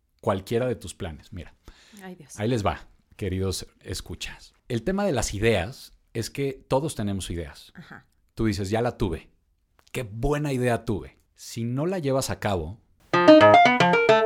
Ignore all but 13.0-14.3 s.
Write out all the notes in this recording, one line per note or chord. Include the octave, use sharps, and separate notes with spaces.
F3
D#4
G#2
F5
B3
F3
A#4
A3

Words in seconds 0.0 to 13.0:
cualquiera de tus planes. Mira, Ay, Dios. ahí les va, queridos escuchas. El tema de las ideas es que todos tenemos ideas. Ajá. Tú dices, ya la tuve. Qué buena idea tuve. Si no la llevas a cabo,